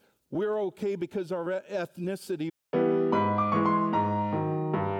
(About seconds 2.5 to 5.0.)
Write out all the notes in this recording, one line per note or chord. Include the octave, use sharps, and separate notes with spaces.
E3 G3 B3
G#2 B5
D6
E3 G#3 C#6
C6
G#2 A#5
D#3 F#3
G2